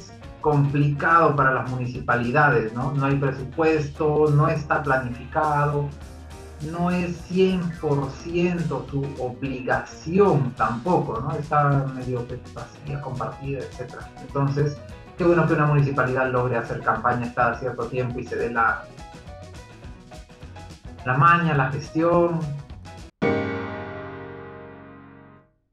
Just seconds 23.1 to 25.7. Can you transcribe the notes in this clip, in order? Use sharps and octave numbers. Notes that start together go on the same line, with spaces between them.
F#1 G#2 C#3 A#3 G4 C#7